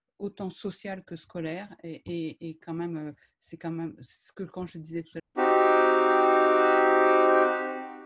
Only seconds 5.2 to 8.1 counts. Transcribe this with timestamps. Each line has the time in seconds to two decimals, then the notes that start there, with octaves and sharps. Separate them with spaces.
5.37 C4 D#4 F#4 G4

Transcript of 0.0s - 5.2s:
autant social que scolaire. Et, et, quand même euh, c'est quand même ce que quand je disais tout à